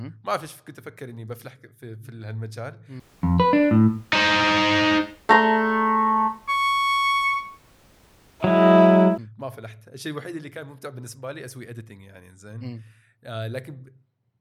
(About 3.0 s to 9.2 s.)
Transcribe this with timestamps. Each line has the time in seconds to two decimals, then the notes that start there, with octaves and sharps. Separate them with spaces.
3.23 F2
3.40 B4
3.53 D4
3.71 A2
4.13 D#4 C5
5.29 A3 A#5 C6
6.48 C#6
8.44 F#3 G#3 E4